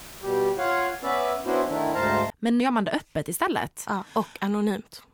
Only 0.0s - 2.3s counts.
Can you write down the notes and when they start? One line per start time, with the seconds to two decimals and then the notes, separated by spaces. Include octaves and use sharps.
0.23 B2 G3 G4
0.58 F4 C#5 F5 F#5
1.03 B3 C#4 B4 D5 E5
1.46 B3 C#4 D4 E4 F#4 C5
1.67 D3 D#3 A3 E4
1.95 D2 G#2 C5 F5 A5 A#5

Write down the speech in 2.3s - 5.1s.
Men nu gör man det öppet istället. Ja, och anonymt.